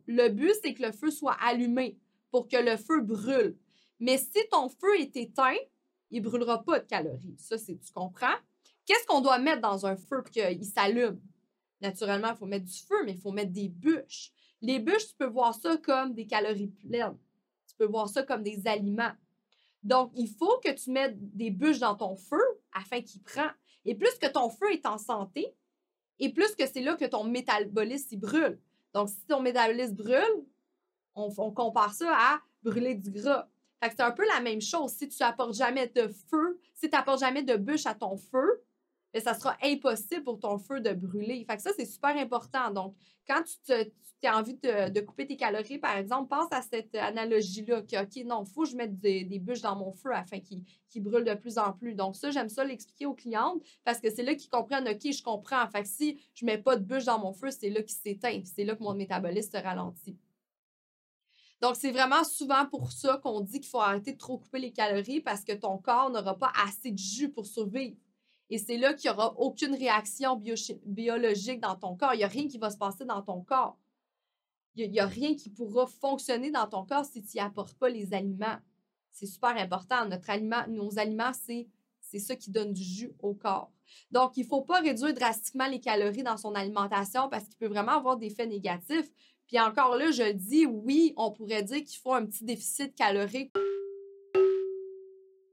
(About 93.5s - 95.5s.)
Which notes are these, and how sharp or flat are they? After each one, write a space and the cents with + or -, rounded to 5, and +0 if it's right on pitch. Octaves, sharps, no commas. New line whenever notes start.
G4 +15
G4 -40